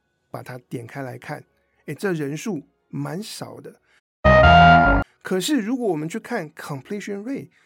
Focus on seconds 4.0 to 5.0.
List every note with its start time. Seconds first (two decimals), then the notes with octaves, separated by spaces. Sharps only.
4.25 C2 D#5
4.43 E2 F5
4.85 G1 C#4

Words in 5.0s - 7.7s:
可是如果我们去看 completion rate，